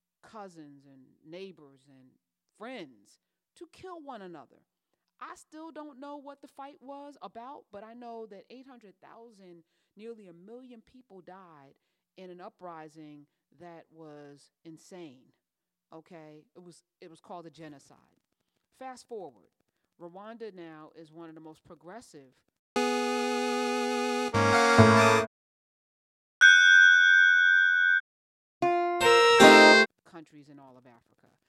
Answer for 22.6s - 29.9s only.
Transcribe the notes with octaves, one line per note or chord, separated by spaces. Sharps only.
B3 G#4
G#2 A#3 C#4
F5 F#5
A2
A5 D6 D#6
F#6 G6 C#7
F4
A#4 C5 E6
A3 C4 D#4 F4 G4 C5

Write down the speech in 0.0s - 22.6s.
cousins and neighbors and friends, to kill one another. I still don't know what the fight was about, but I know that 800,000, nearly a million people died in an uprising that was insane okay? It was it was called a genocide. Fast forward, Rwanda now is one of the most progressive